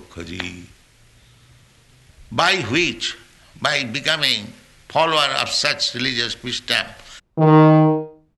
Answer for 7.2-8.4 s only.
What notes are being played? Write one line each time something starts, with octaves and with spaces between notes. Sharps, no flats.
D#3